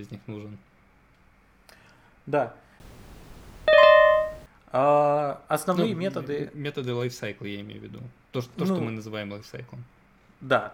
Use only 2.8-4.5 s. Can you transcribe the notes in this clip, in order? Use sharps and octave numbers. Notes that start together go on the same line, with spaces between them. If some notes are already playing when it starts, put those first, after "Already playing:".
D#5
D5
C6
D#5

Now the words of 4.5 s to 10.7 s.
А, основные ну, методы... Методы lifecycle я имею в виду. То, что, то, ну, что мы называем lifecycle. Да,